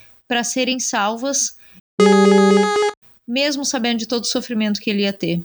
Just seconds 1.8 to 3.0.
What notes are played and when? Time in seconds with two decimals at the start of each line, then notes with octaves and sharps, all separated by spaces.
2.00 G3 G#4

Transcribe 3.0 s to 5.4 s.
mesmo sabendo de todo o sofrimento que ele ia ter.